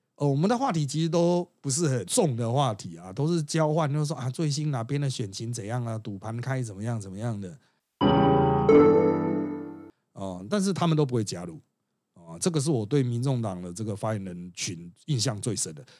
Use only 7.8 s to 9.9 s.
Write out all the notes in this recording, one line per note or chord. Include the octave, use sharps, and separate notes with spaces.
E2 C#3 G3 C#4 G4 B5
G2 E3 B3 D4 A4